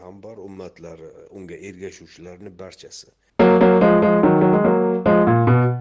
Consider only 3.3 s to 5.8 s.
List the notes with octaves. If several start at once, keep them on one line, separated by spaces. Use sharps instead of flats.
F#3 A#3
F#3 A#3
F3 G#3
F3 G#3
D#3 F#3
F#3
G#3
F#3 A#3
F3 G#3
A#2
B2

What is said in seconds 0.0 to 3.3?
ham bor. Ummatlari unga ergashuvchilarni barchasi.